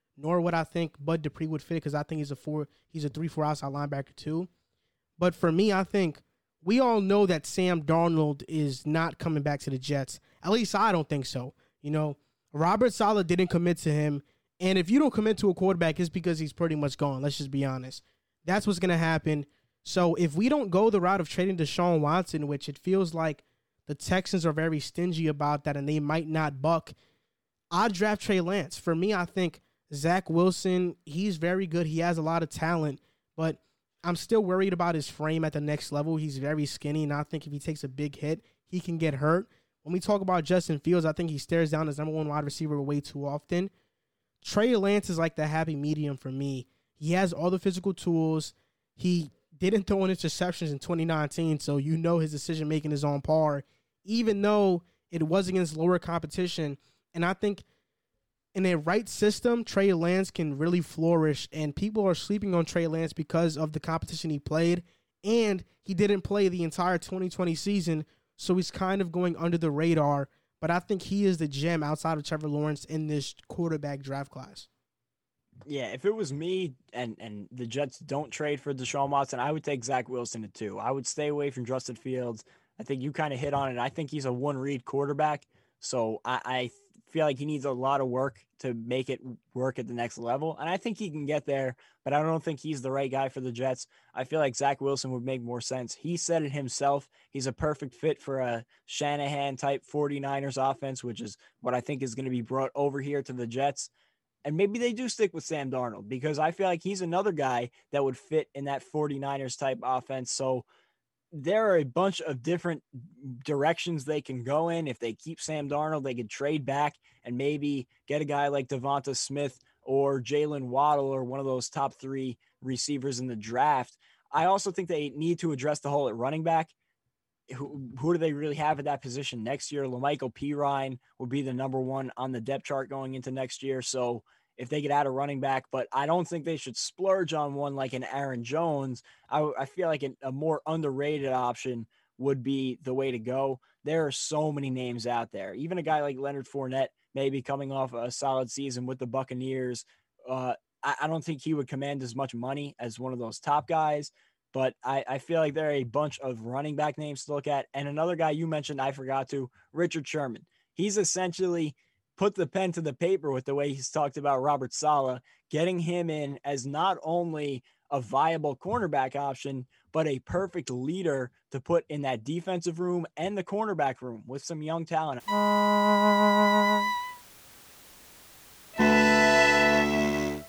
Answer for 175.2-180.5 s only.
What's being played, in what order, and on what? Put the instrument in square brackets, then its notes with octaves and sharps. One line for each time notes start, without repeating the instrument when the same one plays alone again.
[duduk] G#3 [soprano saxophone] B5
[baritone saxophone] D2 [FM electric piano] A3 [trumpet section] B4 A5 [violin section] E5